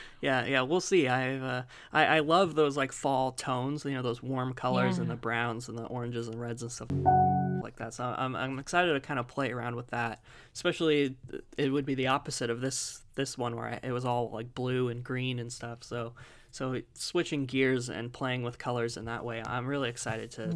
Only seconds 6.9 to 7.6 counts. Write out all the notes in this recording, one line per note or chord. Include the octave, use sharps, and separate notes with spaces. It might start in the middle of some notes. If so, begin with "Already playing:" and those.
Already playing: F#2 C#3
F#5